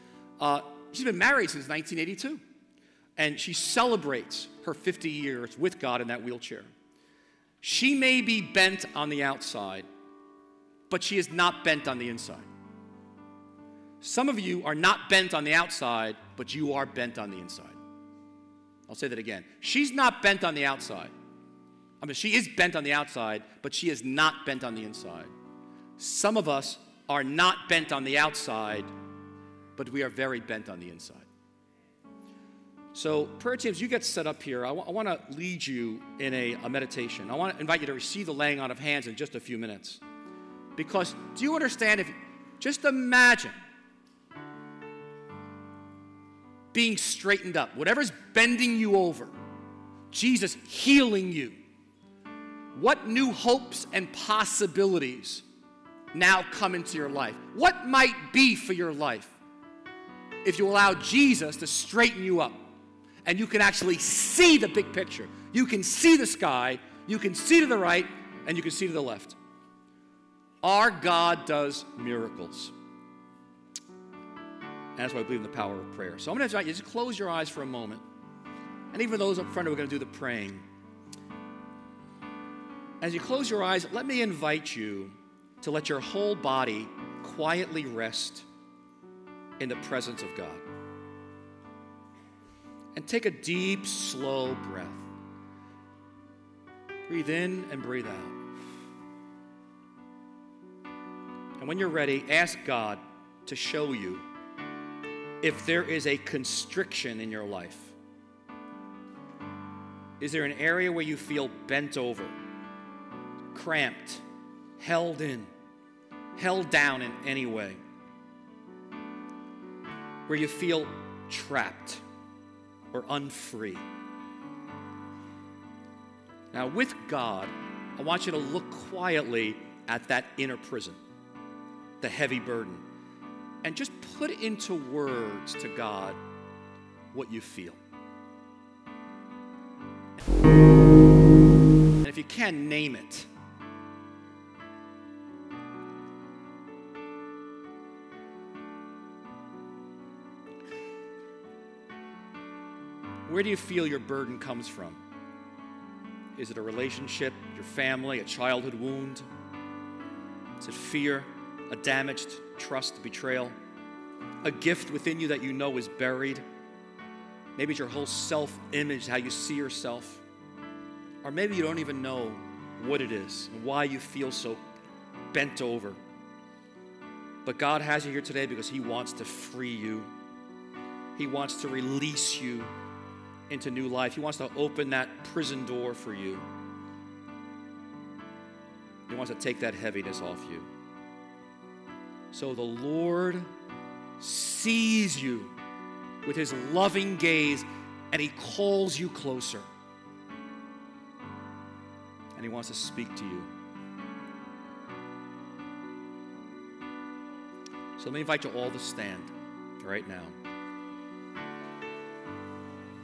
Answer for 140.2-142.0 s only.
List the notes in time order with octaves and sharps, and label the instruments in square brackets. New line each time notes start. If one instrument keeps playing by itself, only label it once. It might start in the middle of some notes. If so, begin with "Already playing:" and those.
[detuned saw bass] F1
[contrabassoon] G#1 [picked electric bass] D#3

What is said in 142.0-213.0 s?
if you can, name it. Where do you feel your burden comes from? Is it a relationship, your family, a childhood wound? Is it fear, a damaged trust, betrayal? A gift within you that you know is buried? Maybe it's your whole self image, how you see yourself. Or maybe you don't even know what it is and why you feel so bent over. But God has you here today because He wants to free you. He wants to release you into new life. He wants to open that prison door for you. He wants to take that heaviness off you. So the Lord sees you with his loving gaze and he calls you closer. And he wants to speak to you. So let me invite you all to stand right now.